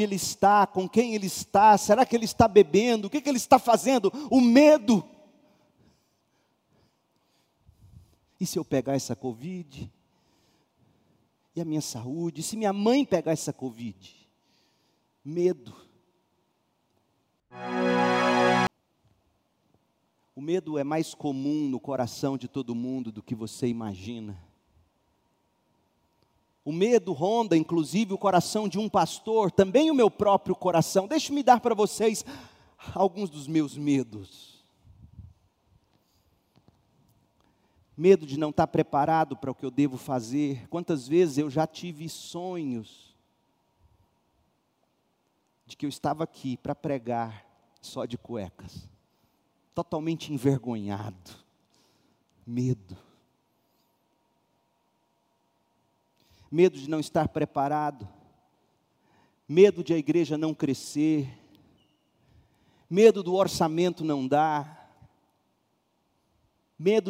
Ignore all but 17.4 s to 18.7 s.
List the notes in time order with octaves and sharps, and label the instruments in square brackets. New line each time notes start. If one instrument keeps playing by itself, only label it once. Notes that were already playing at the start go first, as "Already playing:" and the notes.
[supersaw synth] B2 F#3 B3 G#5